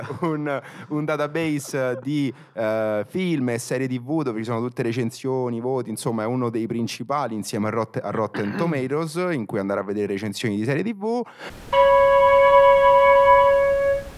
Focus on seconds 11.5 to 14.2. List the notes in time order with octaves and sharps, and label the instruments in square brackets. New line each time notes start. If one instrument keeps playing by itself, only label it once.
[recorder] C#5 [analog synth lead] B5